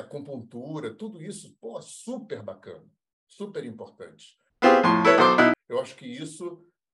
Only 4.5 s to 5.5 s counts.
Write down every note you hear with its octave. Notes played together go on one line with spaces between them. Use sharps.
B3 C4 F4 G4 G#4
F2 A2 C6
E4 A4 B4 C#5
B1 A4 C5 C6 D6
B2 D#4 E4 F#6